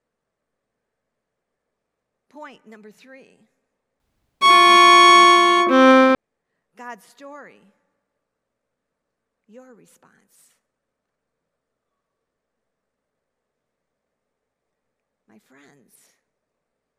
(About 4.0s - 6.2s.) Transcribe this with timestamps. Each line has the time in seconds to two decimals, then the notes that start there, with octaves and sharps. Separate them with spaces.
4.42 F4 C#6
5.69 C4